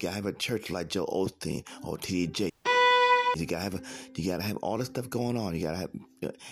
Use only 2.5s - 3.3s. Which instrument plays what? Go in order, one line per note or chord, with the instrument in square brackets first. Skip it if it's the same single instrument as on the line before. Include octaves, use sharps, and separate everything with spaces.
[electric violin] B4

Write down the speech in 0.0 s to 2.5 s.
You gotta have a church like Joel Osteen or T.D.